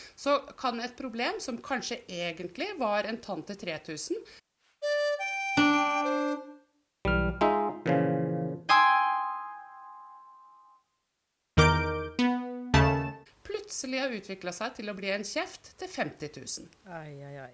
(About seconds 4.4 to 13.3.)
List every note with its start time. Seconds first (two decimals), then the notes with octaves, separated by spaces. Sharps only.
4.82 D5
5.19 G5
5.57 D4
6.04 C5
7.05 B1 E3 G3 F6
7.41 G#3 D#4 F4 E5
7.86 A#2 C#3 E3 F3
8.69 G5 G#5 C6 D#6 E6
11.57 E2 D#3 A#4 D6 G6 D7
12.19 B3
12.74 D#2 C#3 A3 A5 E7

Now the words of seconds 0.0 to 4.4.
så kan et problem som kanskje egentlig var en tann til 3000,